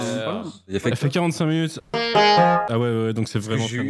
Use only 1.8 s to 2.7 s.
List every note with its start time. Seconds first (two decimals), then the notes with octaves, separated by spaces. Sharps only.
1.94 A#3
2.15 G#3
2.37 F3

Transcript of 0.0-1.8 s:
euh, a fait Elle fait 45 minutes.